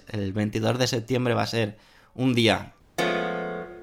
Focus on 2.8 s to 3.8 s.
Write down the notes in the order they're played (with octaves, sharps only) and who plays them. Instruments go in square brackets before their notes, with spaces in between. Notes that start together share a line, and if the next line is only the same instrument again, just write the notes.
[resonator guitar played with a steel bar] F3 G#3 A3 B3 C#4